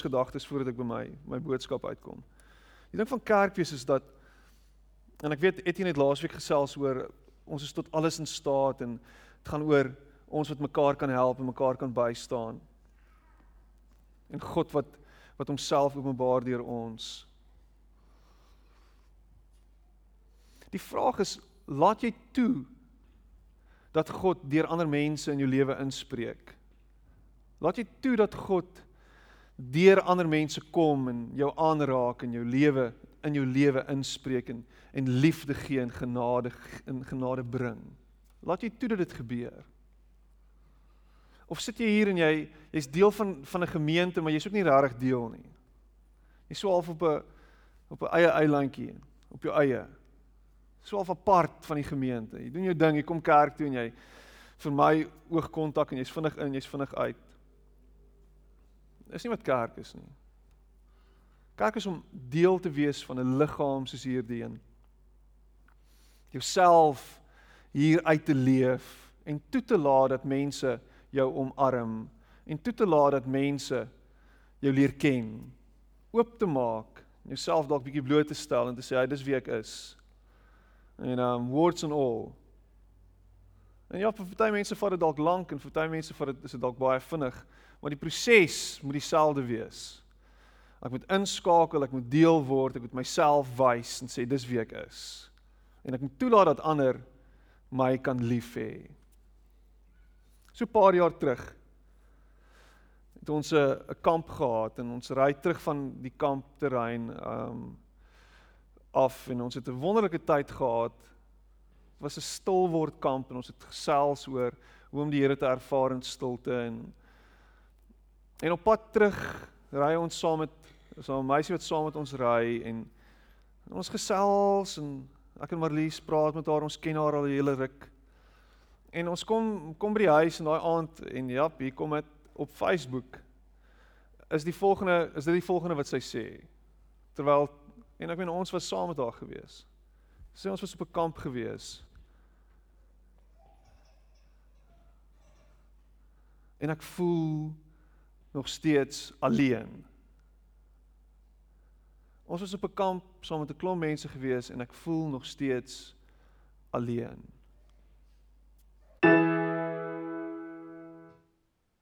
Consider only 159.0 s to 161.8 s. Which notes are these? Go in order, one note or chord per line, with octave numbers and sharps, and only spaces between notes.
E3 E4 G#4 A6 E7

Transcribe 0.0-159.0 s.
gedagtes voordat ek by my my boodskap uitkom. Ek dink van kerk wees is dat en ek weet Etienne het laasweek gesels oor ons is tot alles in staat en dit gaan oor ons wat mekaar kan help en mekaar kan bystaan. En God wat wat homself openbaar deur ons. Die vraag is, laat jy toe dat God deur ander mense in jou lewe inspreek? Laat jy toe dat God deur ander mense kom en jou aanraak in jou lewe, in jou lewe inspreek en, en liefde gee en genade in genade bring. Laat jy toe dat dit gebeur. Of sit jy hier en jy jy's deel van van 'n gemeente, maar jy's ook nie regtig deel nie. Jy's so half op 'n op 'n eie eilandjie, op jou eie. So half apart van die gemeente. Jy doen jou ding, jy kom kerk toe en jy vir my oogkontak en jy's vinnig in, jy's vinnig uit. Dis nie wat kerk is nie. Kerk is om deel te wees van 'n liggaam soos hierdie een. Jouself hier uit te leef en toe te laat dat mense jou omarm en toe te laat dat mense jou leer ken. Oop te maak, jouself dalk bietjie bloot te stel en te sê, "Hy, dis wie ek is." En um words and all. En ja, vir party mense vat dit dalk lank en vir party mense vat dit is dit dalk baie vinnig maar die proses moet dieselfde wees. Ek moet inskakel, ek moet deel word, ek moet myself wys en sê dis wie ek is. En ek moet toelaat dat ander my kan lief hê. So 'n paar jaar terug het ons 'n kamp gehad en ons ry terug van die kampterrein um af en ons het 'n wonderlike tyd gehad. Dit was 'n stilword kamp en ons het gesels oor hoe om die Here te ervaar in stilte en En op pad terug ry ons saam met so 'n meisie wat saam met ons ry en, en ons gesels en ek en Marlies praat met haar, ons ken haar al 'n hele ruk. En ons kom kom by die huis in daai aand en ja, hier kom dit op Facebook. Is die volgende is dit die volgende wat sy sê. Terwyl en ek meen ons was saam met haar gewees. Sê ons was op 'n kamp gewees. En ek voel nog steeds alleen. Ons was op 'n kamp saam met 'n klomp mense gewees en ek voel nog steeds alleen.